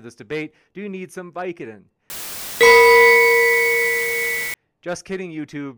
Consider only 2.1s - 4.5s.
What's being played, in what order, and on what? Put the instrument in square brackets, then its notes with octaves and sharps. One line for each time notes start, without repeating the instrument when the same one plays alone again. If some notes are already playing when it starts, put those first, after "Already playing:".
[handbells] A#4 B5 [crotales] B6 C#7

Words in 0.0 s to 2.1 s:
this debate. Do you need some Vicodin?